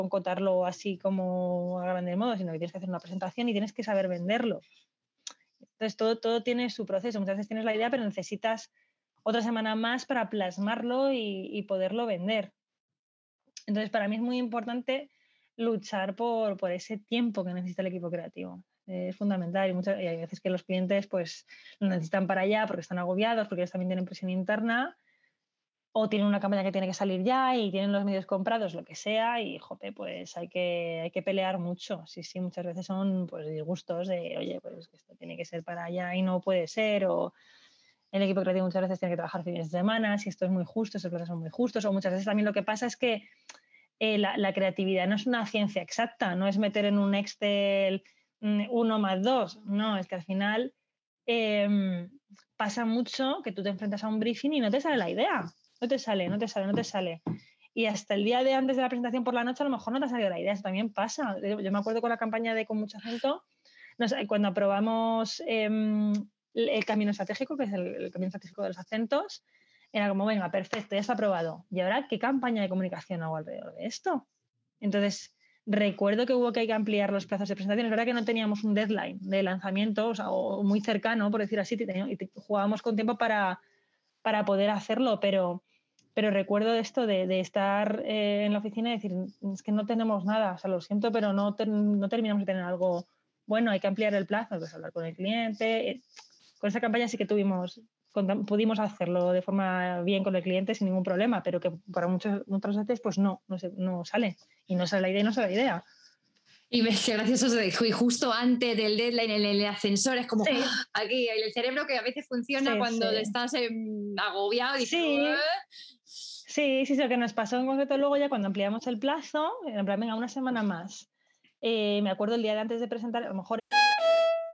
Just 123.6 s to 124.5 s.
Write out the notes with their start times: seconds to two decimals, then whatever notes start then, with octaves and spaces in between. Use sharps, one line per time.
123.72 G#5
124.01 E5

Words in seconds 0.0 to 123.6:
con contarlo así como a grande modo, sino que tienes que hacer una presentación y tienes que saber venderlo. Entonces, todo, todo tiene su proceso. Muchas veces tienes la idea, pero necesitas otra semana más para plasmarlo y, poderlo vender. Entonces, para mí es muy importante luchar por, ese tiempo que necesita el equipo creativo. Es fundamental y, muchas, hay veces que los clientes pues, lo necesitan para allá porque están agobiados, porque ellos también tienen presión interna o tienen una campaña que tiene que salir ya y tienen los medios comprados, lo que sea, y jope, pues hay que, hay que pelear mucho. Sí, sí, muchas veces son pues disgustos de, oye, pues esto tiene que ser para allá y no puede ser, o el equipo creativo muchas veces tiene que trabajar fines de semana, si esto es muy justo, esos plazos son muy justos, o muchas veces también lo que pasa es que eh, la, creatividad no es una ciencia exacta, no es meter en un Excel mm, uno más dos, no, es que al final em, pasa mucho que tú te enfrentas a un briefing y no te sale la idea, no te sale, no te sale, no te sale. Y hasta el día de antes de la presentación por la noche a lo mejor no te ha salido la idea, eso también pasa. Yo me acuerdo con la campaña de Con mucho acento, cuando aprobamos em, el camino estratégico, que es el, camino estratégico de los acentos, era como, venga, perfecto, ya está aprobado. ¿Y ahora qué campaña de comunicación hago alrededor de esto? Entonces, recuerdo que hubo que ampliar los plazos de presentación. Es verdad que no teníamos un deadline de lanzamiento, o, muy cercano, por decir así, y jugábamos con tiempo para, para poder hacerlo, pero, pero recuerdo esto de, estar eh, en la oficina y decir, es que no tenemos nada, o sea, lo siento, pero no, no terminamos de tener algo bueno, hay que ampliar el plazo, pues hablar con el cliente. Eh, con esa campaña sí que tuvimos, pudimos hacerlo de forma bien con el cliente sin ningún problema, pero que para muchos otros veces pues no, no, no sale. Y no sale la idea y no sale la idea. Y me qué gracioso se dejó. Y justo antes del deadline en el ascensor es como ¡ah! aquí, el cerebro que a veces funciona cuando estás agobiado y sí. Sí, sí, lo que nos pasó en concreto luego ya cuando ampliamos el plazo, en plan, venga, una semana más. Eh, me acuerdo el día de antes de presentar, a lo mejor